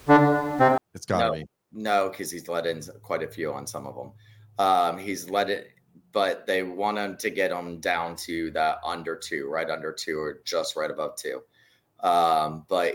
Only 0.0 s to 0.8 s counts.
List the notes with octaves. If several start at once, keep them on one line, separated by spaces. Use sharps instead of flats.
D3 D4
C3 C4